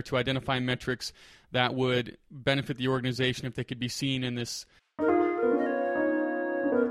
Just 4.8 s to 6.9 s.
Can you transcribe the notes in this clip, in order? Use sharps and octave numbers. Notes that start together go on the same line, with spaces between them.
D#4 A#4
F4 G#4
A#4
B3
C#4
D#5
C#5
D#4
C#4
B3 A#4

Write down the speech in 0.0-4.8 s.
to identify metrics that would benefit the organization if they could be seen in this